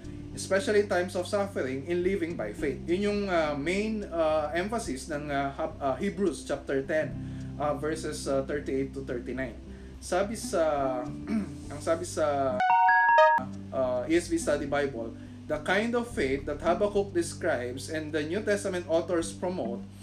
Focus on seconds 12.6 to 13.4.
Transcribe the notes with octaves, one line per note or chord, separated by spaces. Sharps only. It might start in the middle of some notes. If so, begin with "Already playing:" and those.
Already playing: F#5
A#5
G#6
A#5
D#5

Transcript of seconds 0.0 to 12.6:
especially in times of suffering, in living by faith. Yun yung uh, main uh, emphasis ng uh, uh, Hebrews chapter 10 uh, verses uh, 38 to 39. Sabi sa ang sabi sa